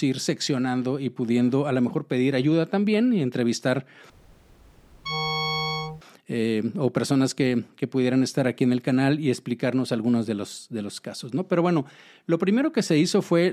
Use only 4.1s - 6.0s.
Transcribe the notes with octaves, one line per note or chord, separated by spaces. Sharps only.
D#3 C#6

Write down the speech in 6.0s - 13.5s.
eh, o personas que, que, pudieran estar aquí en el canal y explicarnos algunos de los, de los casos. ¿no? Pero bueno, lo primero que se hizo fue